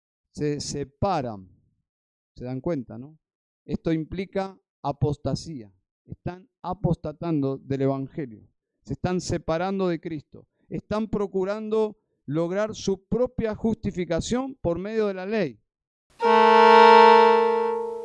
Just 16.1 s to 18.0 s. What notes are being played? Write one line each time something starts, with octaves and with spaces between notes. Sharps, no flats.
A3 A#4